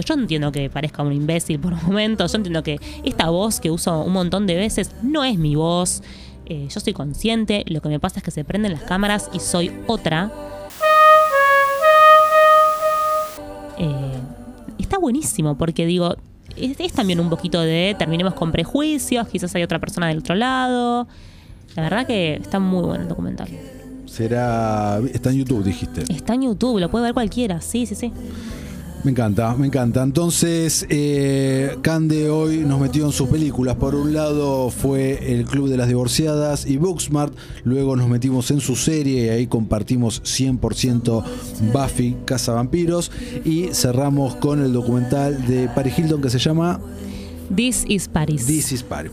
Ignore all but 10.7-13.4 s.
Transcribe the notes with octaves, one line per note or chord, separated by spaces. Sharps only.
D#5
C#5
D#5
D#5
D#5